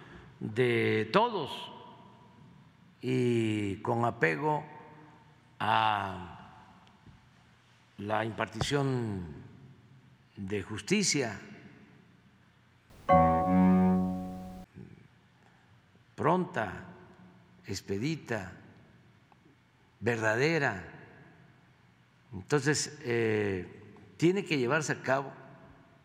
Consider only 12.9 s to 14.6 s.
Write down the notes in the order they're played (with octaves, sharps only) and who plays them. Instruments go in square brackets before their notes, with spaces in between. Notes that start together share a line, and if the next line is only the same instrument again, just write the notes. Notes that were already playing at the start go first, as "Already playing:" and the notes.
[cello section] E2 [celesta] C#5 F#5 C#6
[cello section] F#2